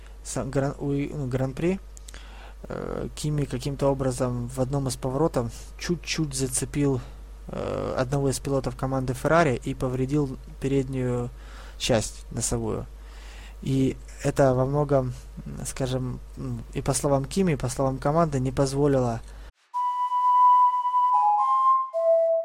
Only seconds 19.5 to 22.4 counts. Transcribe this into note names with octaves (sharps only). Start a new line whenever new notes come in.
B5
G#5
C6
E5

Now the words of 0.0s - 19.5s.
гран, ну, Гран-при, Кими каким-то образом в одном из поворотов чуть-чуть зацепил э, одного из пилотов команды Ferrari и повредил переднюю часть носовую. И это во многом, скажем, и по словам Кими, и по словам команды, не позволило